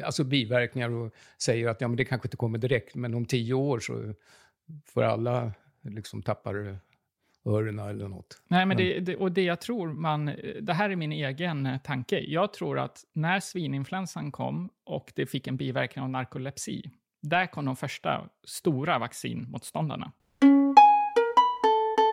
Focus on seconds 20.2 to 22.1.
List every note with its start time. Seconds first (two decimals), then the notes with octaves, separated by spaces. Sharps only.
20.42 C#4
20.77 G#5
21.16 A#4
21.37 B5
21.64 A4
21.98 A4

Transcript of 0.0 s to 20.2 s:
alltså biverkningar och säger att ja, men det kanske inte kommer direkt, men om tio år så får alla liksom tappar öronen eller något. Nej, men det, det, och det jag tror man... Det här är min egen eh, tanke. Jag tror att när svininfluensan kom och det fick en biverkning av narkolepsi, där kom de första stora vaccinmotståndarna.